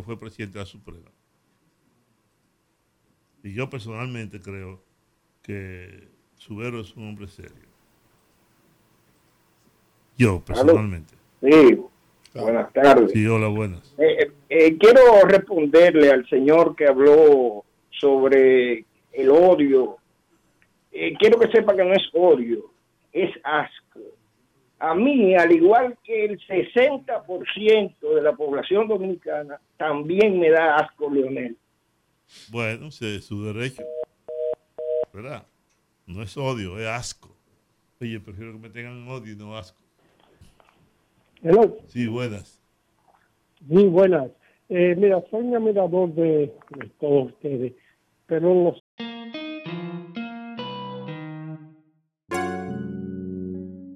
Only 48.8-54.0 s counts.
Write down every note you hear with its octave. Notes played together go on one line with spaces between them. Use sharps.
A#3
D#4
E3 F3
A#3
C2 B4
D#3
F#2 F4 A4 C#5 F#5
C3 G#3 F#6
C#4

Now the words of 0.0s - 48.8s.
fue presidente de la Suprema. Y yo personalmente creo que Subero es un hombre serio. Yo, personalmente. Sí, buenas tardes. Sí, hola, buenas. Eh, eh, quiero responderle al señor que habló sobre el odio. Eh, quiero que sepa que no es odio, es asco. A mí, al igual que el 60% de la población dominicana, también me da asco Leonel. Bueno, es su derecho. ¿Verdad? No es odio, es asco. Oye, prefiero que me tengan odio y no asco. Hello. Sí, buenas. Sí, buenas. Eh, mira, soy un admirador de, de todos ustedes, pero lo